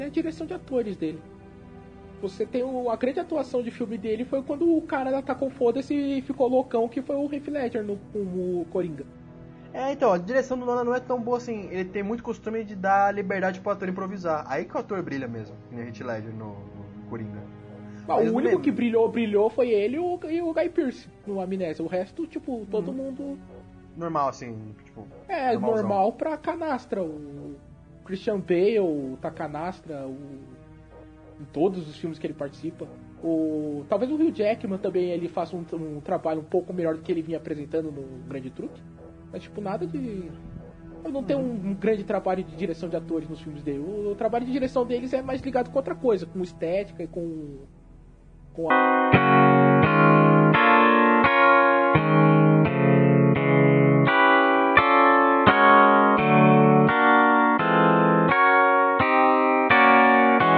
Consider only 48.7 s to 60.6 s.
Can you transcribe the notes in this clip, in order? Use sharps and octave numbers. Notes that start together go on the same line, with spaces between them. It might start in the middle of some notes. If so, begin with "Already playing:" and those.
Already playing: C4 D#4 F#4 B4
C#3 F#3 A#3 C#4 F#4
D#3 G#3 C#4 F4
A#3 D4 F4 A4 C#5
C#4 F4 A#4 C#5
D#3 G#3 C#4
C#3 F3 A3
C#3 E3 G#3
C#4 E4 G4 B4
C#4 F4 A4 D5
G#3 C#4 F#4 A#4 C#5
D3 F#3 A3
A#3 D4 F#4 A#4
E3 G#3 C4 F4 A4
C#4 F#4 A#4 C#5
C4 D#4 G4
A#3 C#4 F#4 A#4 D5
E3 G#3 C#4 F#4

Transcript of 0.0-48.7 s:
é a direção de atores dele. Você tem o, a grande atuação de filme dele foi quando o cara atacou foda-se e ficou loucão, que foi o Heath Ledger no, no Coringa. É, então, a direção do Nolan não é tão boa assim. Ele tem muito costume de dar liberdade pro ator improvisar. Aí que o ator brilha mesmo, que nem Heath Ledger no, no Coringa. Ah, Mas o único que brilhou, brilhou foi ele e o, e o Guy Pearce no Amnésia. O resto, tipo, todo mundo Normal, assim, tipo. é normalzão. normal pra canastra. O Christian Bale tá canastra o, em todos os filmes que ele participa. O, talvez o Hugh Jackman também ele faça um, um trabalho um pouco melhor do que ele vinha apresentando no Grande Truque. Mas, tipo, nada de. Eu não tenho um, um grande trabalho de direção de atores nos filmes dele. O, o trabalho de direção deles é mais ligado com outra coisa, com estética e com, com